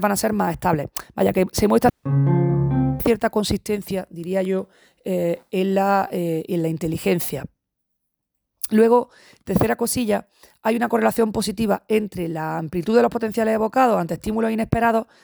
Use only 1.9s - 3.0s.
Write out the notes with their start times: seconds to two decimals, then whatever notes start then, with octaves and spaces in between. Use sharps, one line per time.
2.05 C#3
2.26 F3
2.49 C#2
2.71 C4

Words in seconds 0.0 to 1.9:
van a ser más estables. Vaya que se muestra